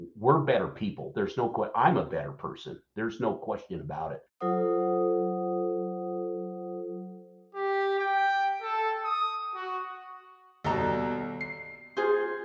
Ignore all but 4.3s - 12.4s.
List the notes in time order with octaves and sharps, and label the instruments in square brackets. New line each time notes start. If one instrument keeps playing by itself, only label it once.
[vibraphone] F#3 F4 A4 C5 F#5 D#6
[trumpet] G4
G5
A4
D#6
F#4
[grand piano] D#2 B2 G3 [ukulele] A4 D#5 A#5
[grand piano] C7
[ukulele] F4 G#4 C5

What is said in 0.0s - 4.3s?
we're better people. There's no question. I'm a better person. There's no question about it.